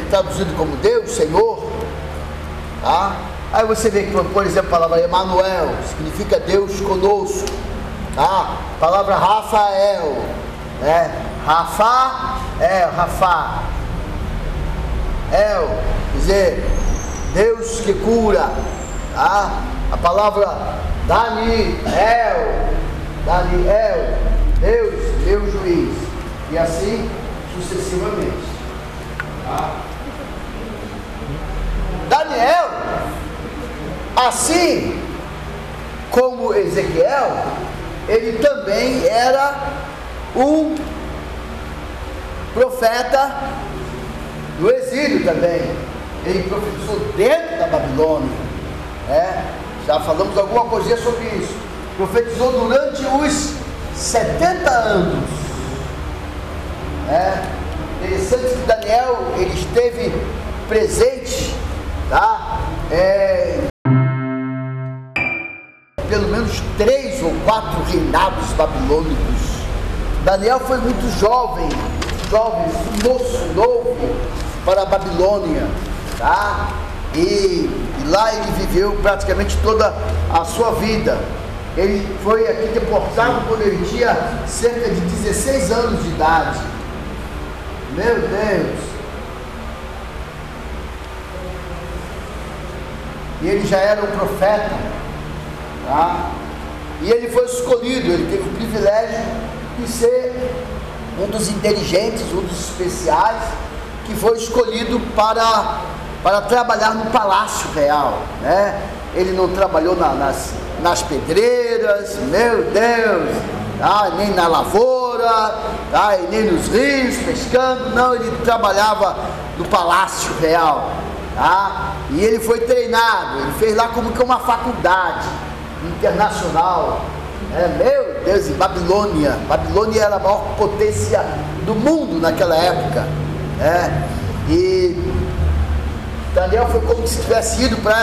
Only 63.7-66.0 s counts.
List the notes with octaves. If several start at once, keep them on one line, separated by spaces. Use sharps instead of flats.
C3
D7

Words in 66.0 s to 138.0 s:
pelo menos três ou quatro reinados babilônicos Daniel foi muito jovem, jovem, moço, novo para a Babilônia, tá? E, e, lá ele viveu praticamente toda a sua vida. Ele foi aqui deportado quando ele tinha cerca de 16 anos de idade. Meu Deus! E ele já era um profeta, tá? E ele foi escolhido, ele teve o privilégio de ser um dos inteligentes, um dos especiais, que foi escolhido para, para trabalhar no palácio real. Né? Ele não trabalhou na, nas, nas pedreiras, meu Deus, tá? nem na lavoura, tá? nem nos rios pescando, não, ele trabalhava do Palácio Real. Tá? E ele foi treinado, ele fez lá como que uma faculdade internacional. É, meu Deus, em Babilônia. Babilônia era a maior potência do mundo naquela época. É, e Daniel foi como se tivesse ido para